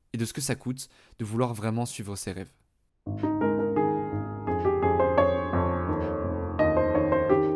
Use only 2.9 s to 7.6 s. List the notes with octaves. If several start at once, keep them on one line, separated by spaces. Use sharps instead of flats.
G#1
D#4
G#3 A#4
A#4
D#3 G#4
G#1
F2 G#4
G4
F2 G#4
C5
F2 C#5
F2
D#2
F1
D#2 D#5
C5
D#3 C#5
C5
D#3 G4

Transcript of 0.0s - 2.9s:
de ce que ça coûte de vouloir vraiment suivre ses rêves.